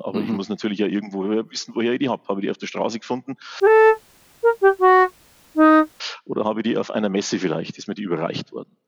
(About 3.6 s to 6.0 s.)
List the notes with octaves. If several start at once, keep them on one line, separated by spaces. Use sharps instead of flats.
G4
A4
A#4
G4
F#4
D#4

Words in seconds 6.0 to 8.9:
oder habe ich die auf einer Messe vielleicht, ist mir die überreicht worden.